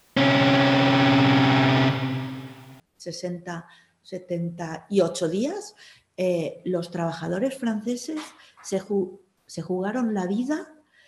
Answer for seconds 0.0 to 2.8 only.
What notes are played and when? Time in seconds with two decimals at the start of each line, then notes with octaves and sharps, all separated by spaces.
0.17 C3 C#4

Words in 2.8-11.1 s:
60, 78 días, eh, los trabajadores franceses se, jugaron la vida